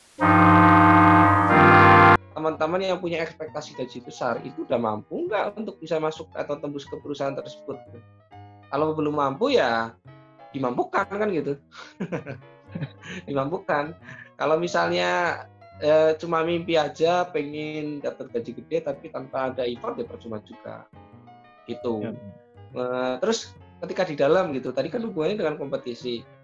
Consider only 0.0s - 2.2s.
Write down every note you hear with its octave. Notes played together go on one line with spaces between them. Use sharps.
G2 F3 D#4
G2 D#3 G3 C4 F4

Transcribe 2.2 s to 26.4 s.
teman-teman yang punya ekspektasi gaji besar itu udah mampu nggak untuk bisa masuk atau tembus ke perusahaan tersebut? Kalau belum mampu ya dimampukan kan gitu. dimampukan. Kalau misalnya eh, cuma mimpi aja pengen dapat gaji gede tapi tanpa ada effort ya percuma juga. Gitu. Ya. Eh, terus ketika di dalam gitu, tadi kan hubungannya dengan kompetisi